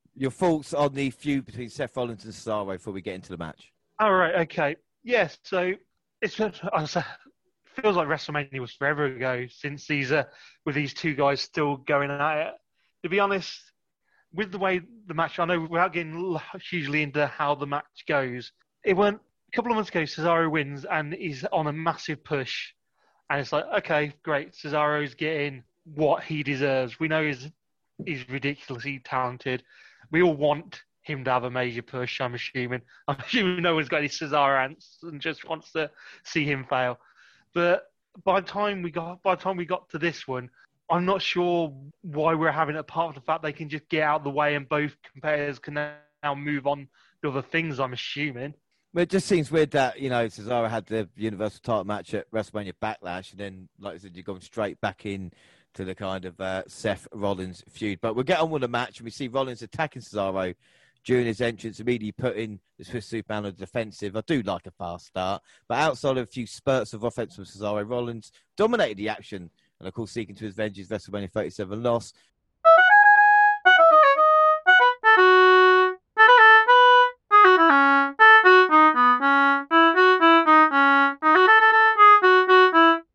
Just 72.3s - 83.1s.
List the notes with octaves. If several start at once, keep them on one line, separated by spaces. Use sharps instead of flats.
E5
F#5
G#5
G#5
G#5
F#5
E5
D#5
C#5
D#5
F#5
B4
A4
F#4
A4
B4
A4
B4
G#4
F#4
E4
C#4
A4
F#4
D#4
B3
C#4
E4
F#4
E4
D#4
C#4
D#4
F#4
A4
A4
A4
G#4
F#4
F#4
E4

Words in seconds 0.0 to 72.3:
Your thoughts on the feud between Seth Rollins and Cesaro before we get into the match? All right, okay. Yes, so it's I say, feels like WrestleMania was forever ago since these uh, with these two guys still going at it. To be honest, with the way the match, I know without getting hugely into how the match goes, it went a couple of months ago. Cesaro wins and he's on a massive push, and it's like, okay, great, Cesaro's getting what he deserves. We know he's he's ridiculously talented. We all want him to have a major push. I'm assuming. I'm assuming no one's got any Cesaro ants and just wants to see him fail. But by the time we got by the time we got to this one, I'm not sure why we're having it. Apart from the fact they can just get out of the way and both competitors can now move on to other things. I'm assuming. Well, it just seems weird that you know Cesaro had the Universal Title match at WrestleMania Backlash, and then, like I said, you're going straight back in to the kind of uh, Seth Rollins feud. But we'll get on with the match, and we see Rollins attacking Cesaro during his entrance, immediately putting the Swiss Superman on the defensive. I do like a fast start, but outside of a few spurts of offense from Cesaro, Rollins dominated the action, and of course, seeking to avenge his WrestleMania 37 loss.